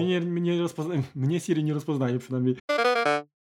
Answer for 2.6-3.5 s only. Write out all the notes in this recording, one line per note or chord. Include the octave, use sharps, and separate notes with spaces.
D4
A#3
B3
A#3
D3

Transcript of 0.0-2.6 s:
Mnie, mnie, rozpozna... mnie Siri nie rozpoznaje przynajmniej.